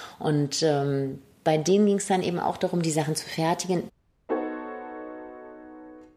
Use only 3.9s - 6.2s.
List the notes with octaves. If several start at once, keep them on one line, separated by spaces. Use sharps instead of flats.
B3 D#4 F#4 A4 C5 C#5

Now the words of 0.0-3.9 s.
Und ähm, bei denen ging es dann eben auch darum, die Sachen zu fertigen.